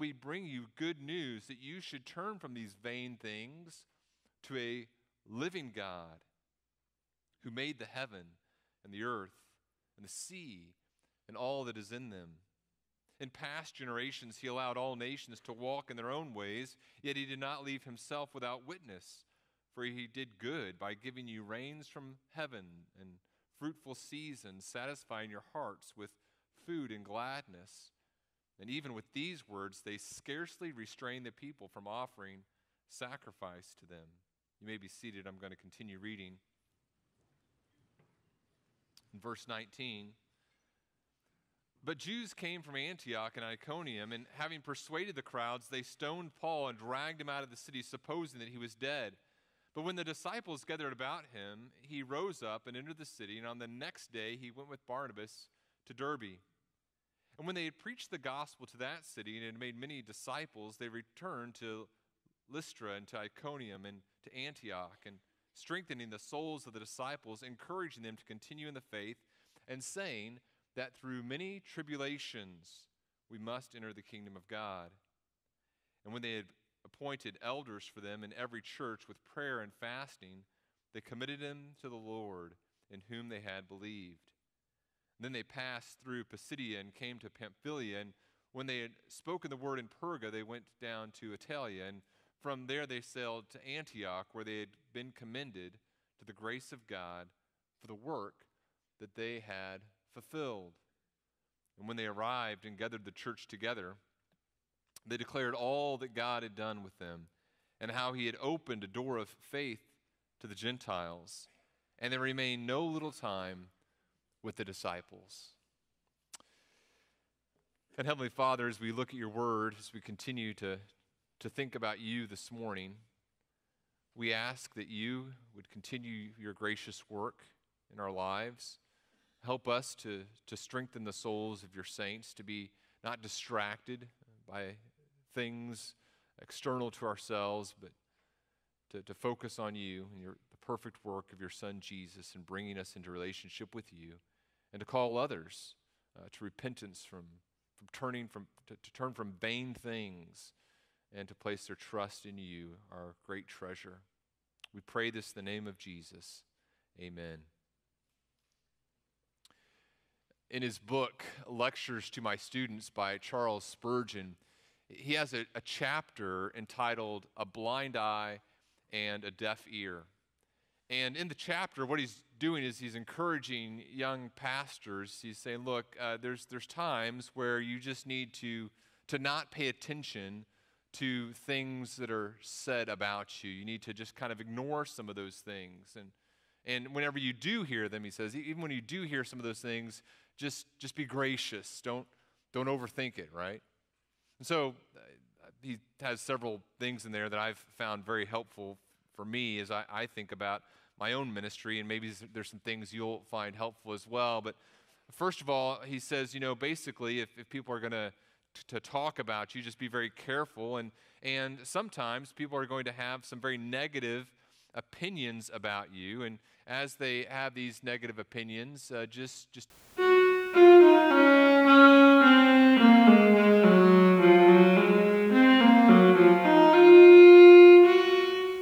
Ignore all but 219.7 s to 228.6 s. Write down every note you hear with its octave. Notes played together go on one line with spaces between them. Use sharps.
F#4
F4
D#4
C#4
C#4
C4
A#3
G#3
G#3
F#3
F3
F#3
G#3
C4
A#3
F#3
F3
D#4
F4
F#4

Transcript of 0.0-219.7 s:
we bring you good news that you should turn from these vain things to a living God who made the heaven and the earth and the sea and all that is in them. In past generations, he allowed all nations to walk in their own ways, yet he did not leave himself without witness. For he did good by giving you rains from heaven and fruitful seasons, satisfying your hearts with food and gladness. And even with these words, they scarcely restrained the people from offering sacrifice to them. You may be seated. I'm going to continue reading in verse 19. But Jews came from Antioch and Iconium, and having persuaded the crowds, they stoned Paul and dragged him out of the city, supposing that he was dead. But when the disciples gathered about him, he rose up and entered the city, and on the next day he went with Barnabas to Derbe. And when they had preached the gospel to that city and had made many disciples, they returned to Lystra and to Iconium and to Antioch. And strengthening the souls of the disciples, encouraging them to continue in the faith, and saying that through many tribulations we must enter the kingdom of God. And when they had appointed elders for them in every church with prayer and fasting, they committed them to the Lord in whom they had believed. And then they passed through Pisidia and came to Pamphylia, and when they had spoken the word in Perga, they went down to Attalia, and from there, they sailed to Antioch, where they had been commended to the grace of God for the work that they had fulfilled. And when they arrived and gathered the church together, they declared all that God had done with them and how he had opened a door of faith to the Gentiles. And they remained no little time with the disciples. And Heavenly Father, as we look at your word, as we continue to, to think about you this morning. We ask that you would continue your gracious work in our lives. Help us to, to strengthen the souls of your saints, to be not distracted by things external to ourselves, but to, to focus on you and your, the perfect work of your Son Jesus and bringing us into relationship with you, and to call others uh, to repentance from, from turning from, to, to turn from vain things and to place their trust in you, our great treasure. We pray this in the name of Jesus. Amen. In his book, Lectures to My Students by Charles Spurgeon, he has a, a chapter entitled A Blind Eye and a Deaf Ear. And in the chapter, what he's doing is he's encouraging young pastors. He's saying, look, uh, there's, there's times where you just need to, to not pay attention to things that are said about you. You need to just kind of ignore some of those things. And, and whenever you do hear them, he says, even when you do hear some of those things, just, just be gracious. Don't, don't overthink it, right? And so uh, he has several things in there that I've found very helpful for me as I, I think about my own ministry, and maybe there's some things you'll find helpful as well. But first of all, he says, you know, basically, if, if people are going to to talk about you, just be very careful. And, and sometimes people are going to have some very negative opinions about you. And as they have these negative opinions, uh, just, just